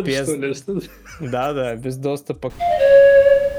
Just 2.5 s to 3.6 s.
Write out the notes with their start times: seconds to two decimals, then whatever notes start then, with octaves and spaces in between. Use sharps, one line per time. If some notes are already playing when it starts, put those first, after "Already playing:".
2.60 F5
2.69 D#5
2.79 C#5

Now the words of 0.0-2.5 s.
без... что ли? Да-да, без доступа